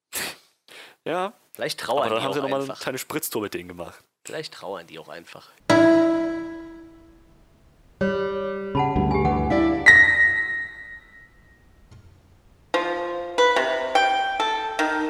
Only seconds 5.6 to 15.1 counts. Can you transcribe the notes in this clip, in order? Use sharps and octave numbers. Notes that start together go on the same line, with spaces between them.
E4
G3 C#5
C#3 F#5 A5 B5
D2 G2
G4 G#5
E3 F#5
D4 E4 D5 F5
A#6 B6
F3
B4
C3
G5
A4
D#3